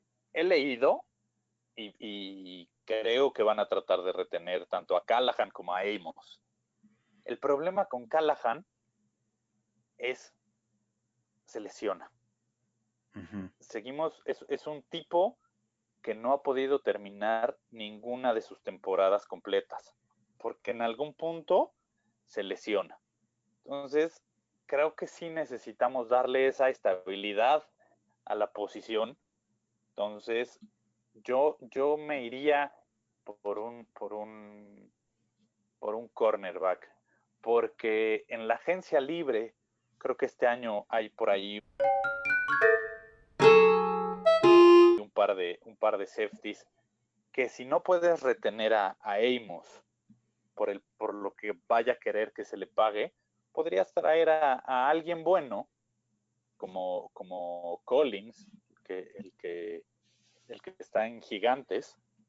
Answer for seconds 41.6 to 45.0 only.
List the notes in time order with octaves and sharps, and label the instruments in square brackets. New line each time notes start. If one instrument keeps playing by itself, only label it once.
[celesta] C#5 G5
F6
F#6 D7
C#6 F6 F#6 G#6
A4 A#4 E5 G6 A6 A#6
[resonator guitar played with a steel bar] F#3 G#4 A4
[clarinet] E5
[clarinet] F4 [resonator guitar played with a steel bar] G#4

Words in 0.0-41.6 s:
he leído y, y, creo que van a tratar de retener tanto a Callahan como a Amos. El problema con Callahan es se lesiona. Seguimos, es, un tipo que no ha podido terminar ninguna de sus temporadas completas, porque en algún punto se lesiona. Entonces, creo que sí necesitamos darle esa estabilidad a la posición. Entonces, yo, yo me iría por un, por un, por un cornerback, porque en la agencia libre creo que este año hay por ahí